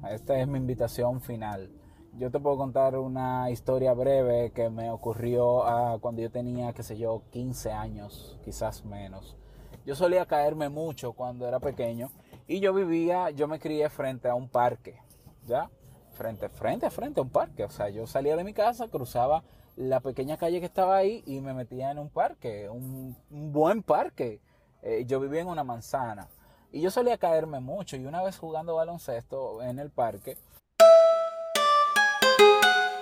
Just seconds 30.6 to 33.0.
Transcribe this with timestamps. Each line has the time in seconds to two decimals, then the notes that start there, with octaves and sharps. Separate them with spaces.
30.80 E5
31.55 D5
31.96 G#5
32.22 C5
32.39 G#4
32.62 F#5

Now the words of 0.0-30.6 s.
Esta es mi invitación final. Yo te puedo contar una historia breve que me ocurrió ah, cuando yo tenía, qué sé yo, 15 años, quizás menos. Yo solía caerme mucho cuando era pequeño y yo vivía, yo me crié frente a un parque, ¿ya? Frente, frente, frente a un parque. O sea, yo salía de mi casa, cruzaba la pequeña calle que estaba ahí y me metía en un parque, un, buen parque. Eh, yo vivía en una manzana. Y yo solía caerme mucho. Y una vez jugando baloncesto en el parque,